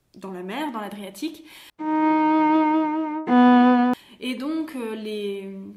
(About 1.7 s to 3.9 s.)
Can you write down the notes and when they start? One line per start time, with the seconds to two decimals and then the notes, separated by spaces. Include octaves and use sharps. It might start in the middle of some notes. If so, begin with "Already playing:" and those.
1.83 D#4
3.29 B3